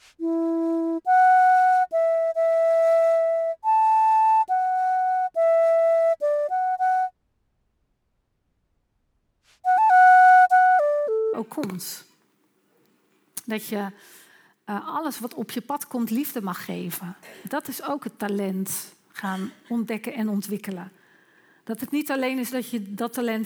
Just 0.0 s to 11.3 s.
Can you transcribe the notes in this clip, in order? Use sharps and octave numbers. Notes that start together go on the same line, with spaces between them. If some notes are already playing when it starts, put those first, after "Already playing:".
E4
F#5
E5
E5
A5
F#5
E5
D5
F#5
F#5
F#5
A5
F#5
F#5
D5
A4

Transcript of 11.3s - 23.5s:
ook komt. Dat je uh, alles wat op je pad komt liefde mag geven. Dat is ook het talent gaan ontdekken en ontwikkelen. Dat het niet alleen is dat je dat talent